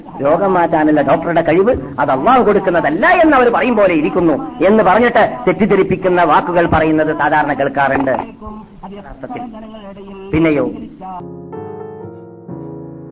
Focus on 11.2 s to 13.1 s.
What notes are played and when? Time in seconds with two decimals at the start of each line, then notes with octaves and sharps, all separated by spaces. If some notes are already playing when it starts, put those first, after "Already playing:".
Already playing: F2 C#3 F3 G#4
11.52 G#2 D#3 F#3 A4
11.66 G#4
11.80 A4
12.00 A2 F3 A#4
12.48 E2 C#3 E3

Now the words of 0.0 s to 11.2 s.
രോഗം മാറ്റാനുള്ള ഡോക്ടറുടെ കഴിവ് അത് അള്ളാഹു കൊടുക്കുന്നതല്ല എന്ന് അവർ പറയും പോലെ ഇരിക്കുന്നു എന്ന് പറഞ്ഞിട്ട് തെറ്റിദ്ധരിപ്പിക്കുന്ന വാക്കുകൾ പറയുന്നത് സാധാരണ കേൾക്കാറുണ്ട്. പിന്നെയോ?